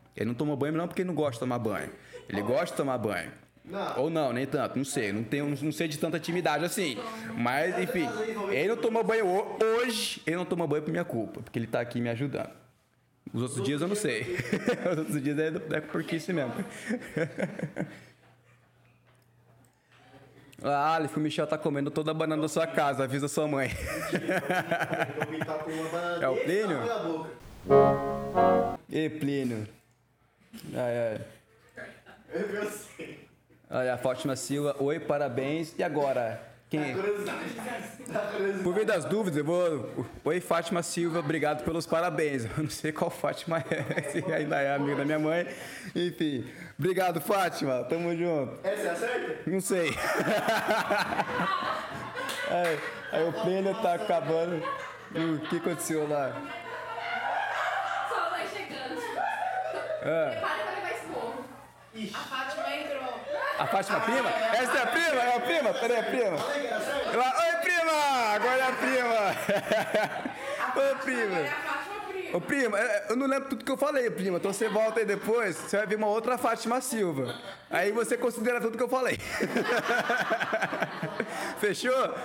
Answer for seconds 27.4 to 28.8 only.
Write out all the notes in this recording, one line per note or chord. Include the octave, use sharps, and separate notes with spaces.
F#2 C#3 G#3
G#2 F#3 A#3 C#4